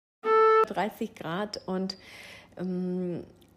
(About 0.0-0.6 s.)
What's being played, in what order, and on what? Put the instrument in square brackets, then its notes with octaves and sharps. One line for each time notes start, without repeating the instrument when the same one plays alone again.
[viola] A4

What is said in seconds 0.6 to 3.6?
30 Grad und ähm,